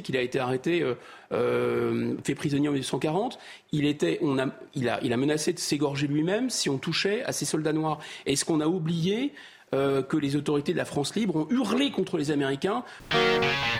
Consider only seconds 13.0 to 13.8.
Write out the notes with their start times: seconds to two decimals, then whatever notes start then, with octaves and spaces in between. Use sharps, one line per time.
13.12 D#3 F#3 A#3
13.43 C#3
13.63 A#2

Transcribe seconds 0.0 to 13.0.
qu'il a été arrêté, euh, fait prisonnier en 1940. Il, était, on a, a, il a menacé de s'égorger lui-même si on touchait à ces soldats noirs. Est-ce qu'on a oublié que les autorités de la France libre ont hurlé contre les Américains